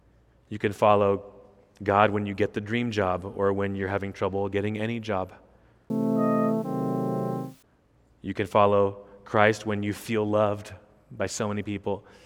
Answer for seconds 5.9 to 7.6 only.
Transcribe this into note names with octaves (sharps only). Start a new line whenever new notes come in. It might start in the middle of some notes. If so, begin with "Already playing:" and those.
Already playing: C3 E3 A3 C4
D#5
C3 D#3 F#3 A3 C4